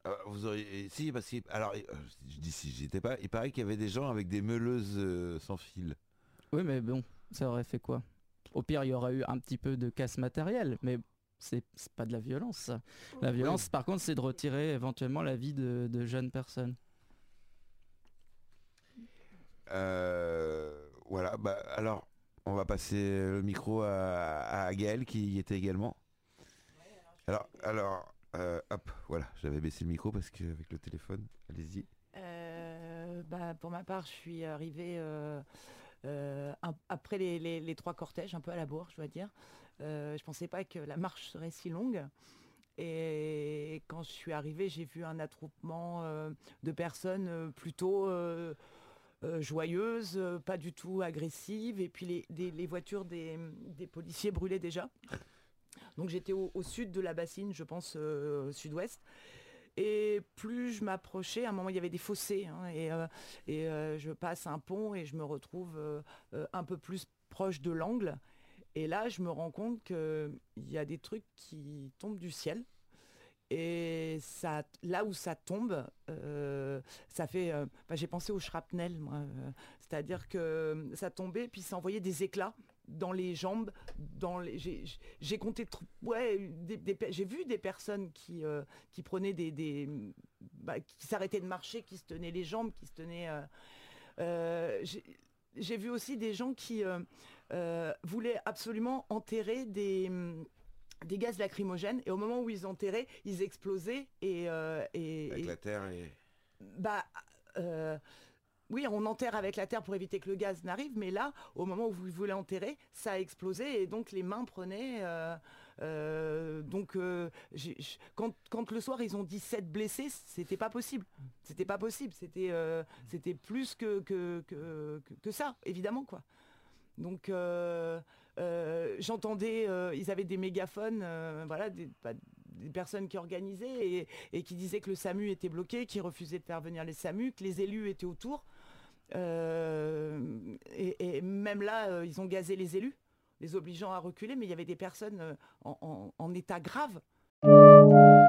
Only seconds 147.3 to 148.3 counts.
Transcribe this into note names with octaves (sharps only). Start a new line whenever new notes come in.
D3 G#3 D4 D5
F5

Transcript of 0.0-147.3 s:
Euh, vous auriez, si, parce que, alors, euh, je dis si j'étais pas, il paraît qu'il y avait des gens avec des meuleuses sans fil. Oui, mais bon, ça aurait fait quoi? Au pire, il y aurait eu un petit peu de casse matérielle, mais c'est pas de la violence. La violence, par contre, c'est de retirer éventuellement la vie de, jeunes personnes. Euh, voilà, bah, alors on va passer le micro à, à Gaël qui y était également. alors, alors euh, hop, voilà, j'avais baissé le micro parce qu'avec le téléphone, allez-y. Euh, bah, pour ma part, je suis arrivé euh, après les, trois cortèges, un peu à la bourre, je dois dire. Euh, je ne pensais pas que la marche serait si longue. Et quand je suis arrivée, j'ai vu un attroupement euh, de personnes plutôt joyeuses, pas du tout agressives. Et puis les, voitures des, policiers brûlaient déjà. Donc j'étais au, sud de la bassine, je pense sud-ouest. Et plus je m'approchais, à un moment il y avait des fossés, hein, et, euh, euh, je passe un pont et je me retrouve euh, un peu plus proche de l'angle. Et là, je me rends compte qu'il y a des trucs qui tombent du ciel. Et ça, là où ça tombe, ça fait. Bah, j'ai pensé au shrapnel, moi. C'est-à-dire que ça tombait, puis ça envoyait des éclats dans les jambes, les, j'ai compté, ouais, j'ai vu des personnes qui, euh, qui prenaient des, des bah, qui s'arrêtaient de marcher, qui se tenaient les jambes, qui se tenaient. Euh, euh, j'ai vu aussi des gens qui voulaient absolument enterrer des des gaz lacrymogènes et au moment où ils enterraient, ils explosaient et, et avec la terre et bah oui, on enterre avec la terre pour éviter que le gaz n'arrive, mais là, au moment où vous voulez enterrer, ça a explosé et donc les mains prenaient. Euh, euh, donc, euh, quand, le soir ils ont dit 7 blessés, c'était pas possible. C'était pas possible. C'était c'était plus que que, que, ça, évidemment quoi. Donc j'entendais, ils avaient des mégaphones, voilà, des, personnes qui organisaient et, qui disaient que le SAMU était bloqué, qui refusaient de faire venir les SAMU, que les élus étaient autour. Euh, et, même là, euh, ils ont gazé les élus, les obligeant à reculer, mais il y avait des personnes euh, en, état grave,